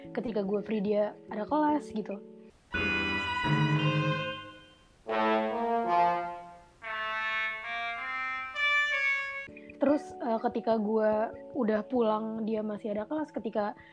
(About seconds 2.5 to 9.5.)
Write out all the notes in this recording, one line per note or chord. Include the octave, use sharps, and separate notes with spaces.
E2 G2 B5 F#6 D#7 F7
G#2 D3 D#3 A3
C5 F7 G7
A2
A#3
F3
A3
A#3
C4
D5
C#5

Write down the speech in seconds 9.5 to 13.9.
terus eh, ketika gue udah pulang dia masih ada kelas. Ketika